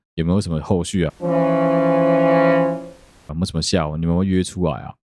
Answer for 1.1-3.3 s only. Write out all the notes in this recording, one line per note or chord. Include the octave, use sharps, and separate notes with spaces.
E3 F3 C#4